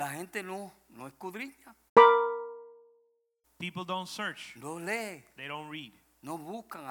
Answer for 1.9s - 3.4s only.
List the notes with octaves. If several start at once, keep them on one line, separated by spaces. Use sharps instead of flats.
A#4 B5 D6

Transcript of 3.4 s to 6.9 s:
people don't search, no lee, they don't read, no buscan